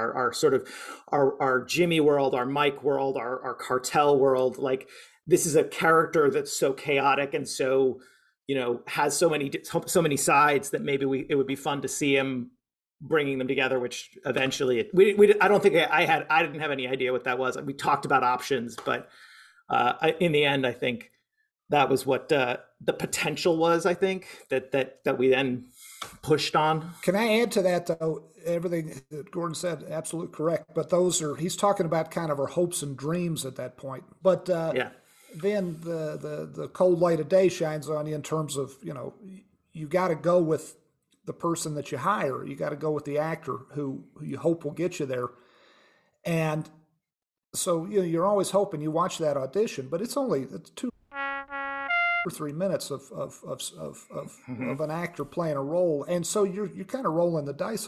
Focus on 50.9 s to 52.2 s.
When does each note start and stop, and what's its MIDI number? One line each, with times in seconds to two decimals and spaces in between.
51.14 51.40 61
51.50 51.88 61
51.88 52.22 77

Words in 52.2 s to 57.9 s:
or three minutes of of of of, of, mm-hmm. of, an actor playing a role, and so you're you're kind of rolling the dice